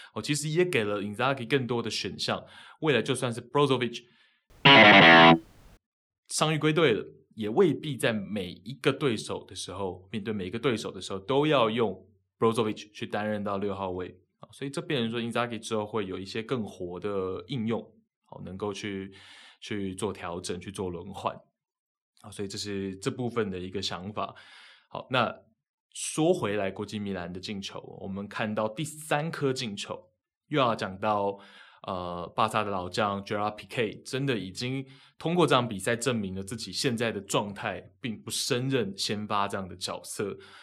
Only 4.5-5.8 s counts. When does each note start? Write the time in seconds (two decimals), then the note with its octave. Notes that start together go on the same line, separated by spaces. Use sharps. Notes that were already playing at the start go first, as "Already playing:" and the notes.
4.66 C#3
4.75 A2
4.84 G#2
4.93 G2
5.01 E2